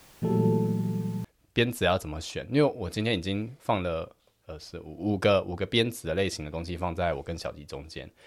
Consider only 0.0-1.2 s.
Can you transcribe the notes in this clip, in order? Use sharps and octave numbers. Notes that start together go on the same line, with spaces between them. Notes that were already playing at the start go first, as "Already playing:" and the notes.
A#2 E3 F#3 G3 A3 A4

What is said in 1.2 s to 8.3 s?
编子要怎么选？因为我今天已经放了。呃，是五五个五个编子的类型的东西放在我跟小吉中间。